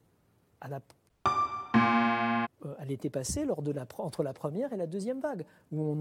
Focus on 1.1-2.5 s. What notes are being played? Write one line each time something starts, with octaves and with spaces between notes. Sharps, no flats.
D6
A#2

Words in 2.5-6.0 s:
à l'été passé, lors de la, entre la première et la deuxième vague, où on